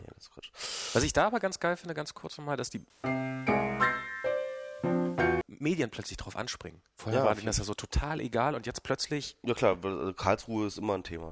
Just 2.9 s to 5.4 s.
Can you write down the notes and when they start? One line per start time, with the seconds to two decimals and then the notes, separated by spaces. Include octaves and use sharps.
3.04 C3 C7
3.47 C2 G#3 G#4 C#7 D7
3.80 C6 E6 G6 A6 A#6 C7
4.24 C5 D5
4.84 F3 C4 D4
5.18 E2 F4 F#4 G6 C#7